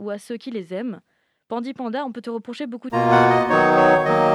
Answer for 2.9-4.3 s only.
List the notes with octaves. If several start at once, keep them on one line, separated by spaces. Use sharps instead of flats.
B2 A#3 F4 A#5
F#5
D#5
D#3 F#3 B3 D#4 C#5
C#5
D#3 F#3 A#3 D#5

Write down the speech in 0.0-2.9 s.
ou à ceux qui les aiment. Pandi Panda, on peut te reprocher beaucoup